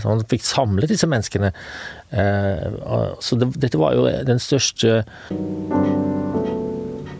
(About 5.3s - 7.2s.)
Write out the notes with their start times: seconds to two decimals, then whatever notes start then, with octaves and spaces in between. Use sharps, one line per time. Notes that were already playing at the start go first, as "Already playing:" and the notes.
Already playing: G2 D#3 F#3
5.71 G2 D3 F#3 C4 D4
6.32 C#2 C#3 F#3 A3 B3
6.94 F#2 D3 F#3